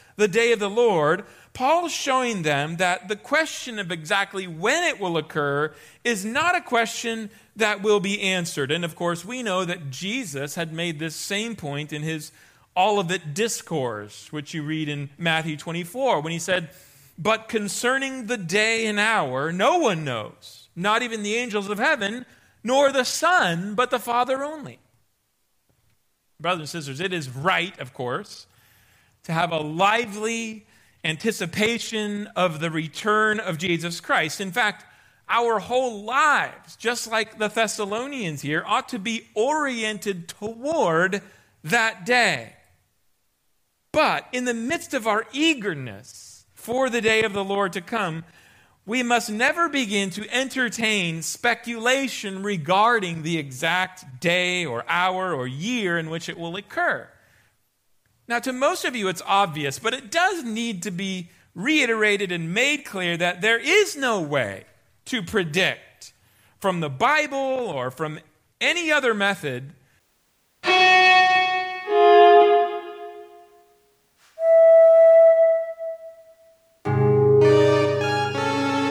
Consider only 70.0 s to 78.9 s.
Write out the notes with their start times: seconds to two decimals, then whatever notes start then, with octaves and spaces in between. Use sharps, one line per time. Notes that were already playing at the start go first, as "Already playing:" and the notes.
70.64 F#4
71.87 F4 G#4
74.39 E5
76.85 G#2 C3 G#3
77.41 D#4 B4 D5
78.01 G#5 F6
78.35 C#4 A4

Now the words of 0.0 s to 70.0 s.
the day of the Lord, Paul's showing them that the question of exactly when it will occur is not a question that will be answered. And of course, we know that Jesus had made this same point in his Olivet Discourse, which you read in Matthew 24, when he said, But concerning the day and hour, no one knows, not even the angels of heaven, nor the Son, but the Father only. Brothers and sisters, it is right, of course, to have a lively anticipation of the return of Jesus Christ. In fact, our whole lives, just like the Thessalonians here, ought to be oriented toward that day. But in the midst of our eagerness for the day of the Lord to come, we must never begin to entertain speculation regarding the exact day or hour or year in which it will occur. Now, to most of you, it's obvious, but it does need to be reiterated and made clear that there is no way to predict from the Bible or from any other method